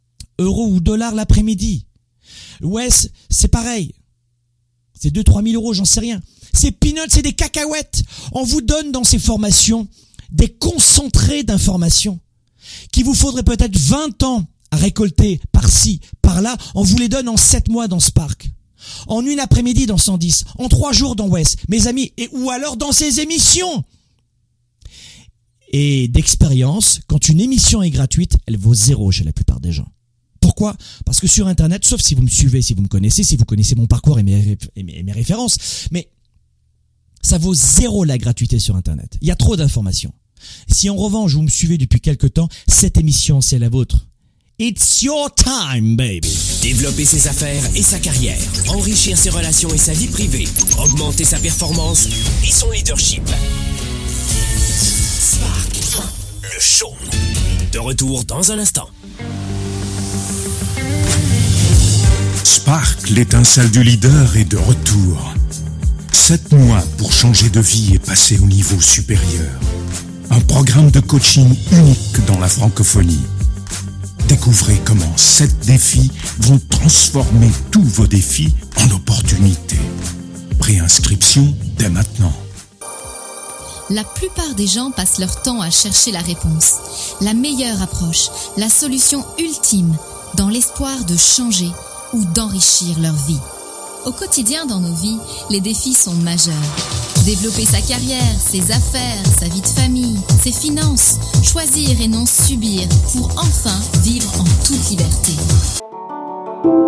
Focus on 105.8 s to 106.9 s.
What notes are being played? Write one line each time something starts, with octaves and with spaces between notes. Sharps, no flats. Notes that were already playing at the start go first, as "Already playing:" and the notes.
Already playing: A3
F#3
D4
F#3
A3
C4 E4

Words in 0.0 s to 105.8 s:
euros ou dollars l'après-midi. Ouais, c'est pareil. C'est 2-3 000 euros, j'en sais rien. C'est peanuts, c'est des cacahuètes. On vous donne dans ces formations des concentrés d'informations qui vous faudrait peut-être 20 ans à récolter par-ci, par-là. On vous les donne en 7 mois dans Spark. En une après-midi dans 110. En 3 jours dans West. Mes amis, et ou alors dans ces émissions. Et d'expérience, quand une émission est gratuite, elle vaut zéro chez la plupart des gens. Pourquoi? Parce que sur Internet, sauf si vous me suivez, si vous me connaissez, si vous connaissez mon parcours et mes, et mes références, mais ça vaut zéro la gratuité sur Internet. Il y a trop d'informations. Si en revanche vous me suivez depuis quelque temps, cette émission c'est la vôtre. It's your time, baby. Développer ses affaires et sa carrière, enrichir ses relations et sa vie privée, augmenter sa performance et son leadership. Spark, le show. De retour dans un instant. Spark, l'étincelle du leader, est de retour. Sept mois pour changer de vie et passer au niveau supérieur. Un programme de coaching unique dans la francophonie. Découvrez comment sept défis vont transformer tous vos défis en opportunités. Préinscription dès maintenant. La plupart des gens passent leur temps à chercher la réponse, la meilleure approche, la solution ultime, dans l'espoir de changer ou d'enrichir leur vie. Au quotidien dans nos vies, les défis sont majeurs. Développer sa carrière, ses affaires, sa vie de famille, ses finances, choisir et non subir pour enfin vivre en toute liberté.